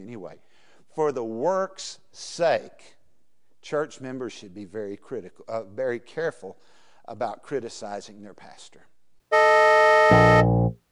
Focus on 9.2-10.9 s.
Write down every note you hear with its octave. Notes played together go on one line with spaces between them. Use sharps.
A4 D#5
A#1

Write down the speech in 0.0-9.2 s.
anyway. For the work's sake, church members should be very critical, uh, very careful about criticizing their pastor.